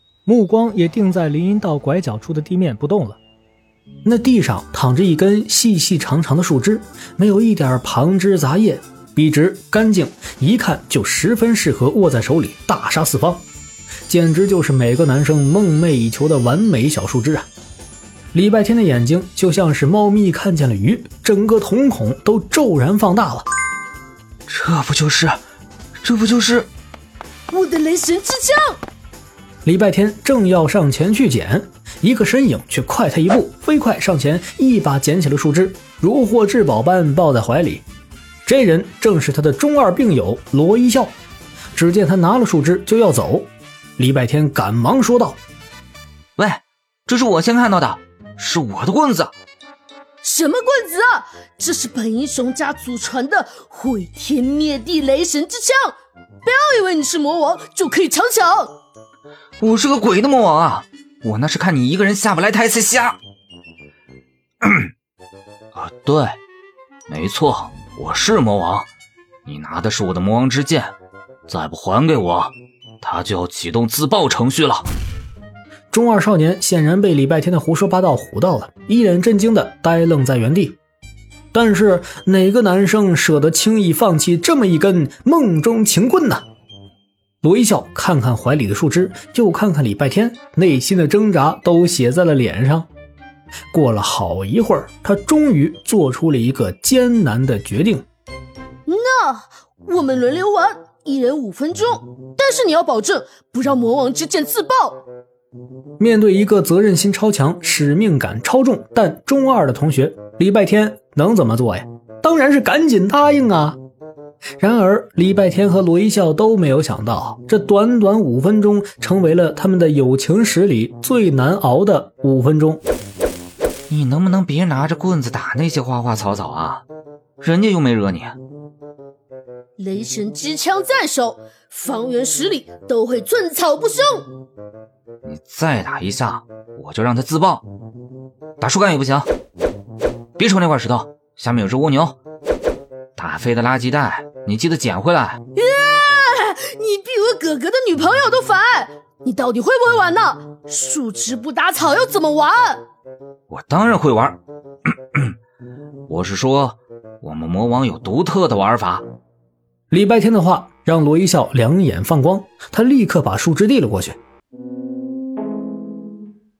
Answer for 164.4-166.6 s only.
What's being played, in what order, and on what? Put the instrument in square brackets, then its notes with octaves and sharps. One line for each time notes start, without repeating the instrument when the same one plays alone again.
[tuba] B2 [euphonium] C4
[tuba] E3 [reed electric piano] G#3 A3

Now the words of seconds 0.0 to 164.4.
目光也定在林荫道拐角处的地面不动了。那地上躺着一根细细长长的树枝，没有一点旁枝杂叶，笔直干净，一看就十分适合握在手里大杀四方，简直就是每个男生梦寐以求的完美小树枝啊！礼拜天的眼睛就像是猫咪看见了鱼，整个瞳孔都骤然放大了。这不就是，这不就是。我的雷神之枪！礼拜天正要上前去捡，一个身影却快他一步，飞快上前，一把捡起了树枝，如获至宝般抱在怀里。这人正是他的中二病友罗一笑。只见他拿了树枝就要走，礼拜天赶忙说道：“喂，这是我先看到的，是我的棍子。什么棍子？这是本英雄家祖传的毁天灭地雷神之枪。”不要以为你是魔王就可以强抢！我是个鬼的魔王啊！我那是看你一个人下不来台才瞎。啊，对，没错，我是魔王。你拿的是我的魔王之剑，再不还给我，他就要启动自爆程序了。中二少年显然被礼拜天的胡说八道唬到了，一脸震惊的呆愣在原地。但是哪个男生舍得轻易放弃这么一根梦中情棍呢？罗一笑看看怀里的树枝，又看看礼拜天，内心的挣扎都写在了脸上。过了好一会儿，他终于做出了一个艰难的决定。那我们轮流玩，一人五分钟，但是你要保证不让魔王之剑自爆。面对一个责任心超强、使命感超重但中二的同学，礼拜天能怎么做呀？当然是赶紧答应啊！然而，礼拜天和罗一笑都没有想到，这短短五分钟成为了他们的友情史里最难熬的五分钟。你能不能别拿着棍子打那些花花草草啊？人家又没惹你。雷神之枪在手，方圆十里都会寸草不生。你再打一下，我就让他自爆。打树干也不行，别瞅那块石头，下面有只蜗牛。打飞的垃圾袋，你记得捡回来。你比我哥哥的女朋友都烦。你到底会不会玩呢？树枝不打草要怎么玩？我当然会玩。我是说，我们魔王有独特的玩法。礼拜天的话让罗一笑两眼放光，他立刻把树枝递了过去。